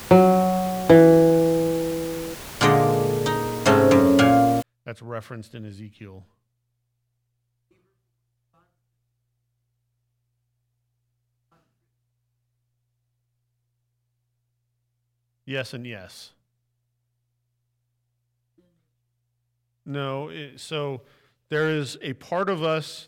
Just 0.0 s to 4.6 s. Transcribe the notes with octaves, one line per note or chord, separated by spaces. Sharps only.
F#3
E3
A#2 D3 G#3 D5 D#5
D#4
G#2 C3 A3 C#4 A5
F#2
A#2 F5 G#5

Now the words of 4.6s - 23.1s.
that's referenced in Ezekiel. Yes and yes. No, it, so there is a part of us